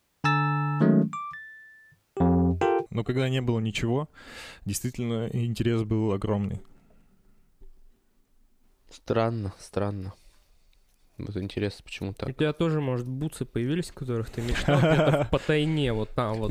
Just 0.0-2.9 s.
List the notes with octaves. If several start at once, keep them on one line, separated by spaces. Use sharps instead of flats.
D3 G#5 A#5 E6 A6
D#3 F#3 G#3 A3 C#4
D6
A6
F2 G4
F4 G4 A4 A#4 G5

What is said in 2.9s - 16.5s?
Но когда не было ничего, действительно интерес был огромный. Странно, странно. Вот интересно, почему У так. тебя тоже, может, бутсы появились, которых ты мечтал где-то по тайне, вот там вот.